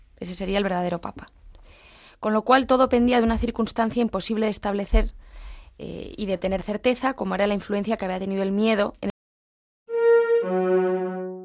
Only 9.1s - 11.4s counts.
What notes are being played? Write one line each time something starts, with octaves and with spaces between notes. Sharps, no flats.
A#4
F#3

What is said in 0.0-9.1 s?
Ese sería el verdadero Papa. Con lo cual todo pendía de una circunstancia imposible de establecer eh, y de tener certeza, como era la influencia que había tenido el miedo en